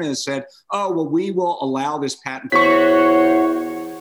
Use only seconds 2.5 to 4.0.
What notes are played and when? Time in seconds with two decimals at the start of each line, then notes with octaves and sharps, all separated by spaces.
2.52 E2 F#4 C5 C#5 C#6 B6